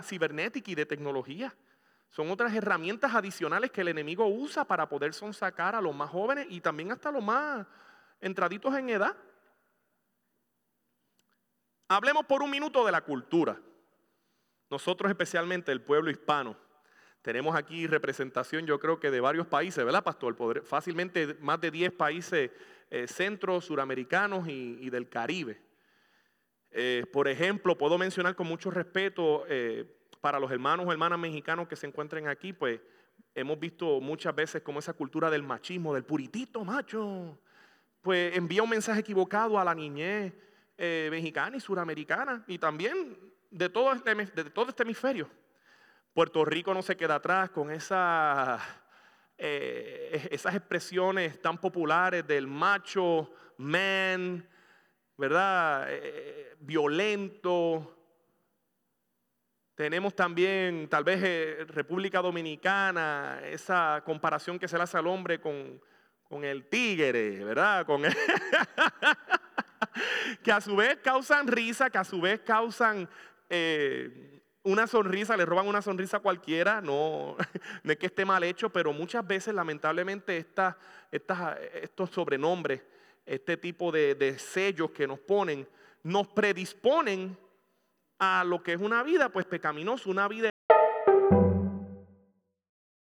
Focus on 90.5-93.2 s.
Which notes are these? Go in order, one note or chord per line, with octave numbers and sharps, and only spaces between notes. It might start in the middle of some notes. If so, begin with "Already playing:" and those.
A4 D#5 A5
G4
F#2 G3 B4